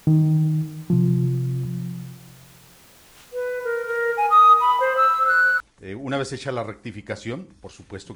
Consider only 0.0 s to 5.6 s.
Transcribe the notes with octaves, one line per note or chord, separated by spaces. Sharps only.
D#3
C3 F3
B4
A#4
A#4
G#5
D#6
B5
C5
E6
F#6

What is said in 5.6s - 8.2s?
eh, una vez hecha la rectificación, por supuesto